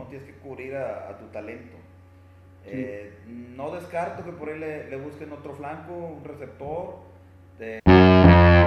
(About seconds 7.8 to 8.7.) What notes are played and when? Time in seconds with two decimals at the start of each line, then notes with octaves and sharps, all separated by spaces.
7.87 F#2
8.24 F2